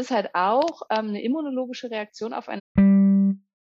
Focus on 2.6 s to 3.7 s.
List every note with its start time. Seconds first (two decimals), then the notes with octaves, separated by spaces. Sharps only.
2.78 G3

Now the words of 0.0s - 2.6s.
ist halt auch ähm, eine immunologische Reaktion auf ein